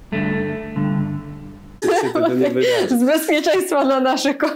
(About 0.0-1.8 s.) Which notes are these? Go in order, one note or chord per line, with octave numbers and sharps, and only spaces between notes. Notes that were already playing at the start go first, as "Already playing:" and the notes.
G2 D3 A3
G2 D3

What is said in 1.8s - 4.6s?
Tego nie Z bezpieczeństwa dla naszych,